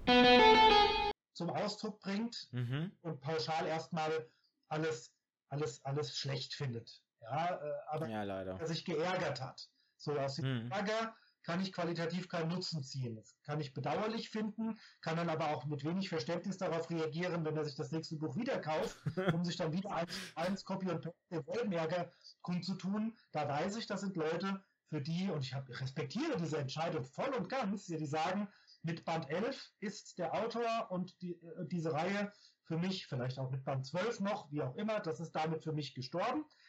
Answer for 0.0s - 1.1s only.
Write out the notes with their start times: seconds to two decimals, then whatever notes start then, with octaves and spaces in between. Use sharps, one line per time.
0.08 B3
0.24 B3
0.39 A4
0.55 A4
0.71 G#4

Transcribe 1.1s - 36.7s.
zum Ausdruck bringt mhm. und pauschal erstmal alles alles, alles schlecht findet. Ja, äh, aber ja, leider. er sich geärgert hat. So aus dem hm. Ärger kann ich qualitativ keinen Nutzen ziehen. Das kann ich bedauerlich finden, kann dann aber auch mit wenig Verständnis darauf reagieren, wenn er sich das nächste Buch wieder kauft, um sich dann wieder eins, eins Copy und Paste denselben Ärger kundzutun. Da weiß ich, das sind Leute, für die, und ich hab, respektiere diese Entscheidung voll und ganz, die sagen, mit Band 11 ist der Autor und die, äh, diese Reihe für mich, vielleicht auch mit Band 12 noch, wie auch immer, das ist damit für mich gestorben.